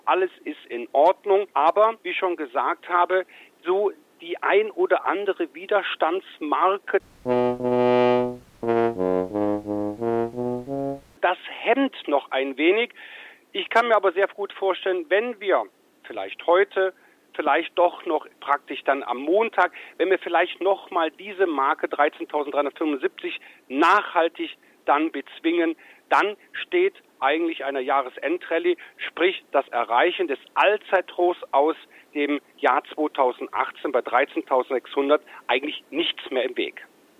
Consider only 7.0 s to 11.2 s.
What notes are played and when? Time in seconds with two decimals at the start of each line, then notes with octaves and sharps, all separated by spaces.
7.26 B2
7.61 B2
8.63 A#2
8.97 F#2
9.31 G#2
9.65 G#2
10.00 A#2
10.33 B2
10.67 C#3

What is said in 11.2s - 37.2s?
das hemmt noch ein wenig. Ich kann mir aber sehr gut vorstellen, wenn wir vielleicht heute, vielleicht doch noch praktisch dann am Montag, wenn wir vielleicht nochmal diese Marke 13.375 nachhaltig dann bezwingen, dann steht eigentlich einer Jahresendrallye, sprich das Erreichen des Allzeithochs aus dem Jahr 2018 bei 13.600 eigentlich nichts mehr im Weg.